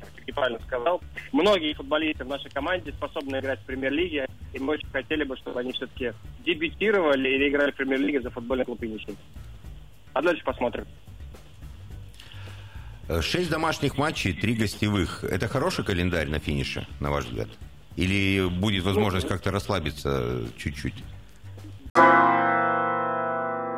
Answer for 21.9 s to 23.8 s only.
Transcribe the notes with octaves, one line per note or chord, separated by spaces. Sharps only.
A#2 E3 C4 B4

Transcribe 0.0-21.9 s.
правильно сказал, многие футболисты в нашей команде способны играть в премьер-лиге, и мы очень хотели бы, чтобы они все-таки дебютировали или играли в премьер-лиге за футбольный клуб «Енисей». А дальше посмотрим. Шесть домашних матчей, три гостевых. Это хороший календарь на финише, на ваш взгляд? Или будет возможность ну, как-то расслабиться чуть-чуть?